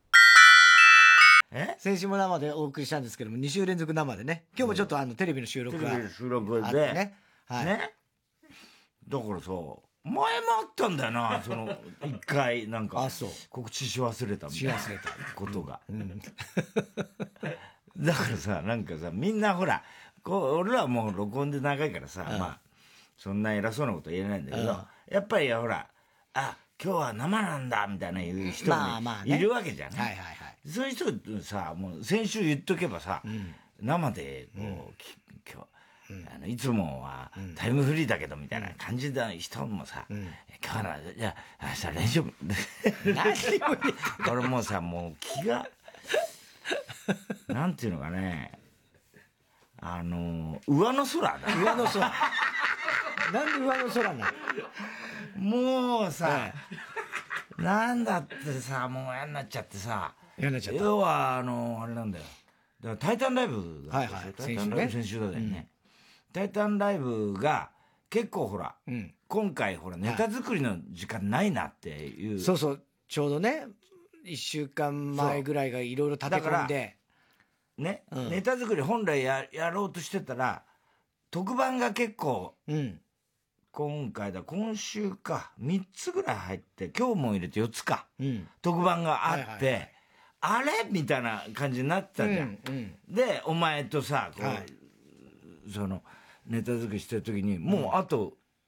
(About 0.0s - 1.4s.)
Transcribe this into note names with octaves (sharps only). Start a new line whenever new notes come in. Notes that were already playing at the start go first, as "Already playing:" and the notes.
F6 G6 A#6 B6
E6 F#6 A6 B6 D7
E7
D#6 C#7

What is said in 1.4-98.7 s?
え？先週も生でお送りしたんですけども、2週連続生でね。今日もちょっとあの、テレビの収録が。テレビの収録で。ね。はい。ね？だからさ、前もあったんだよな、 その、一回、なんか。あ、そう。告知し忘れたみたいな。し忘れた。ことが。うん。だからさ、なんかさ、みんなほら、こう、俺らはもう録音で長いからさ、まあ、そんな偉そうなこと言えないんだけど、やっぱりほら、あ、今日は生なんだ、みたいな言う人もいるわけじゃん。はいはいはい。そういう人さ、もう先週言っとけばさ、生で、こう、今日、あの、いつもはタイムフリーだけどみたいな感じな人もさ、今日は、じゃあ、明日練習、何俺もうさ、もう気が、なんていうのかね、あの、上の空だ。上の空。なんで上の空なの？もうさ、なんだってさ、もう嫌になっちゃってさ、嫌になっちゃった。要は、あの、あれなんだよ。だから、タイタンライブはいはい。タイタンライブ先週だよね。タイタンライブが、結構ほら、うん、今回ほら、ネタ作りの時間ないなっていう。そうそう、ちょうどね、一週間前ぐらいがいろいろ立て込んで。ね、うん、ネタ作り本来ややろうとしてたら、特番が結構、うん、今回だ、今週か、3つぐらい入って、今日も入れて4つか、うん、特番があって、はいはいはい、あれみたいな感じになってたじゃん。うんうん、で、お前とさ、こう、はい、その、ネタ作りしてる時に、もうあと、